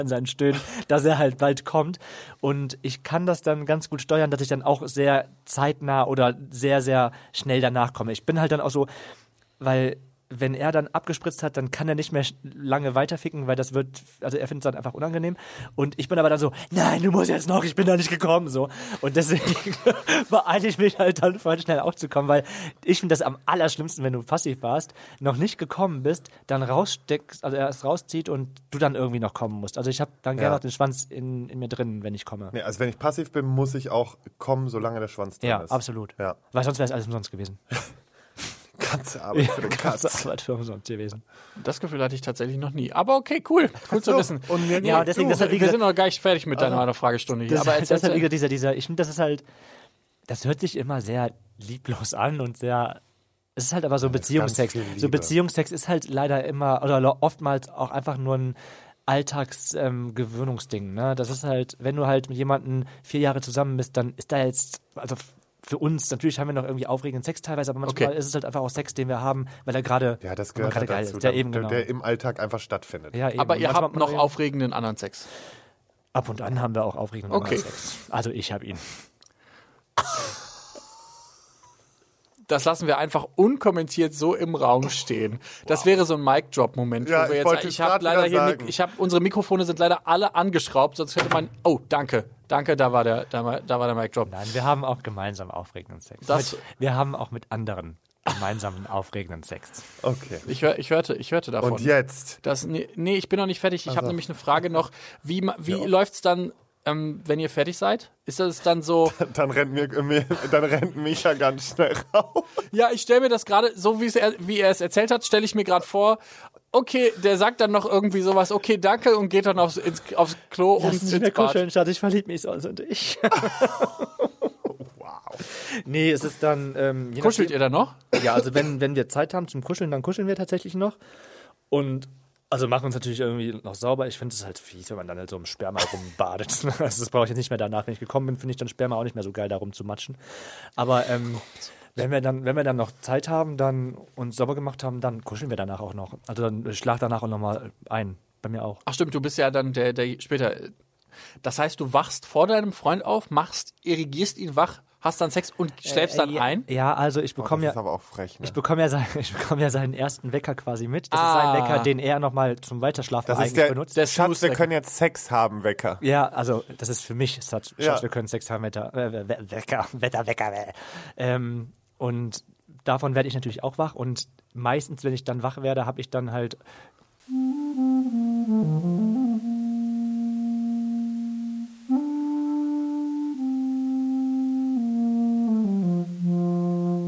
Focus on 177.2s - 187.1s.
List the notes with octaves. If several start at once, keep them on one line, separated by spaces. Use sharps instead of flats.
C4
D4
C4
C4
A#3
A3
D#3
F3
A3
C4
A#3
A3
A#3
C4
D4
C4
A#3
A3
G3
F3
F3